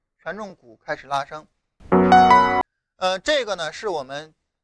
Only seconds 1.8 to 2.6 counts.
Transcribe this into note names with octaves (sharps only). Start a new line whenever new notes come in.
F#2 F#3 B3
F#5
B5